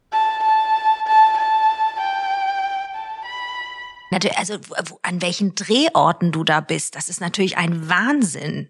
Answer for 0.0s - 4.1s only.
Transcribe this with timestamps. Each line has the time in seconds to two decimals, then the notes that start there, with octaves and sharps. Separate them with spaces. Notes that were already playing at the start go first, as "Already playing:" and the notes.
0.13 A5
0.44 A5
1.07 A5
1.38 A5
2.01 G5
2.95 A5
3.26 B5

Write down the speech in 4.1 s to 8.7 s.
Natürlich, Also wo, an welchen Drehorten du da bist, das ist natürlich ein Wahnsinn.